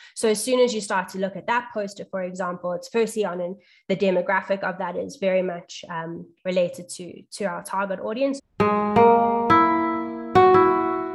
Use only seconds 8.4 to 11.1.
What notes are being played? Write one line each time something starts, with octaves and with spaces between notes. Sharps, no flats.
G#3
A#3
E4
F#4
E4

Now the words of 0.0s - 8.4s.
So as soon as you start to look at that poster, for example, it's firstly on and the demographic of that is very much um, related to, to our target audience.